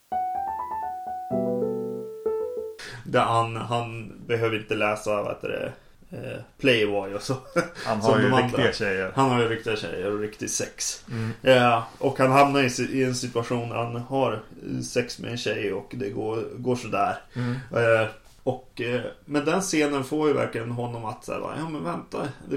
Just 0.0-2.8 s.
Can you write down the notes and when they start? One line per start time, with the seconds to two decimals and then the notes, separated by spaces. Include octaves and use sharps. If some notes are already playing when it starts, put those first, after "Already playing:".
0.12 F#5
0.35 G5
0.47 A5
0.59 B5
0.71 A5
0.83 F#5
1.07 F#5
1.30 B2 G3 B3 E5
1.46 B4
1.62 A4
2.26 A4
2.40 B4
2.57 A4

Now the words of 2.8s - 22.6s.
Där han, han behöver inte läsa, vad heter det, eh, Playboy och så. Han har ju andra. riktiga tjejer. Han har ju riktiga tjejer och riktig sex. Mm. Ja, och han hamnar i, i en situation där han har sex med en tjej och det går, går sådär. Mm. Eh, och, eh, men den scenen får ju verkligen honom att säga, ja men vänta, det